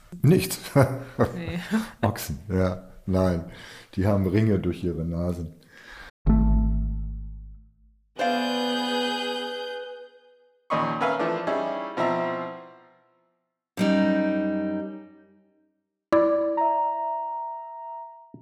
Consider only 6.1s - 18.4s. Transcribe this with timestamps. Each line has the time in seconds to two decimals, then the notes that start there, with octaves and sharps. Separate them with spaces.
6.27 G#1 A3
8.19 B3 G#4 B4 C5 D5 F5 G6
10.70 D#2 A#2 C#4 D#5 B5 C#6
11.01 C#4 A#4 B4 E5 F5 G#5
11.19 E3 F3 A3 D4
11.47 G3 C#4 D#4 E4 G#4
11.97 B2 F3 C4 E4 E5 A#5
13.77 F#2 G3 D#4
16.13 E4 D5
16.57 E5 A#5